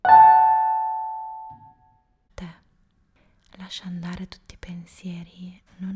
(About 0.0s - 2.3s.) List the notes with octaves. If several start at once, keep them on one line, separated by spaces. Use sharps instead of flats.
F#5 A5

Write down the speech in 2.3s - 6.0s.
te. Lascia andare tutti i pensieri, non